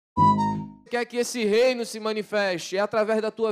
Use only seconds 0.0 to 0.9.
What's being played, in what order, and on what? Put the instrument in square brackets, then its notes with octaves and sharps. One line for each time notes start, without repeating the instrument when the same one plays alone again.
[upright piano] G#1 [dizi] B5
[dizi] A#5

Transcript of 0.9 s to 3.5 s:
quer que esse reino se manifeste? É através da tua